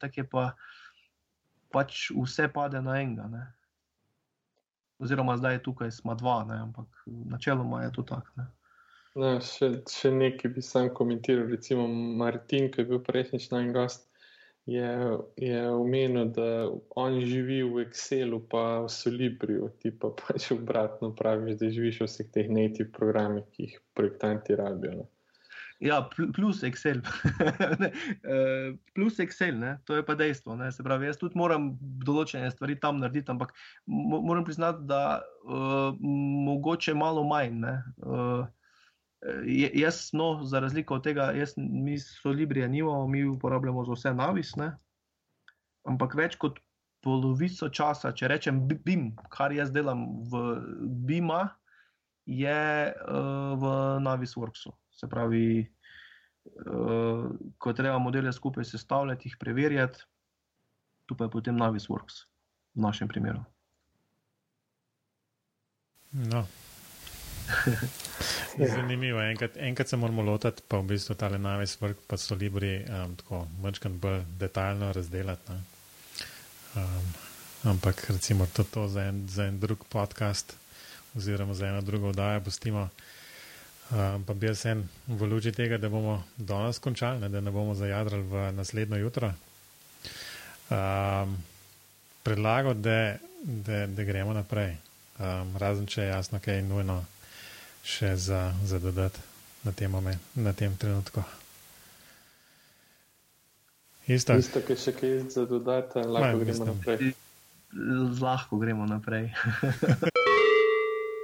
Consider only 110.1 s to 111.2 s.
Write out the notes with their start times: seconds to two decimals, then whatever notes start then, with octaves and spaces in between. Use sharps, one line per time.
110.16 B4
110.26 G#4
110.37 A4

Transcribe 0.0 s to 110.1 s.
Tako je pa pač vse pade na enega. Ne. Oziroma, zdaj je tukaj smo dva, ne, ampak načeloma je to tako. ne. No, še, še nekaj bi sam komentiral. Recimo Martin, ki je bil prejšnjič naš gost, je, je omenil, da on živi v Excelu, pa v Solibriju, ti pa pač obratno praviš, da živiš v vseh teh native programih, ki jih projektanti rabijo. No. Ja, plus Excel. Eh, plus Excel, ne? to je pa dejstvo. Ne? Se pravi, jaz tudi moram določene stvari tam narediti, ampak moram priznati, da uh, mogoče malo manj. Uh, jaz, no, za razliko od tega, jaz, mi so Librije nimamo, mi uporabljamo za vse navis, ne? ampak več kot polovico časa, če rečem BIM, kar jaz delam v BIM-a, je uh, v Navisworksu. Se pravi, uh, ko treba modele skupaj sestavljati, jih preverjati, tu pa je potem Navisworks v našem primeru. No. Zanimivo je, enkrat, enkrat se moramo lotiti, pa v bistvu ta Navis Work, pa so Libri um, tako malo bolj detaljno razdelati. Um, ampak recimo to, to za, en, za en drug podcast oziroma za eno drugo oddajo postimo. Um, pa bi jaz en v luči tega, da bomo danes končali, ne, da ne bomo zajadrali v naslednjo jutro. Um, predlagal, da, da, da gremo naprej. Um, razen če je jasno, kaj je nujno še za, za dodati na tem, na tem trenutku. Isto, Isto ki še kaj za dodati, lahko gremo naprej. Lahko gremo naprej.